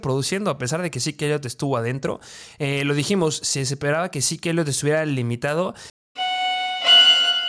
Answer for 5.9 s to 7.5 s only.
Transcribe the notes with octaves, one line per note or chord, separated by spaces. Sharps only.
F#5
F5 F#6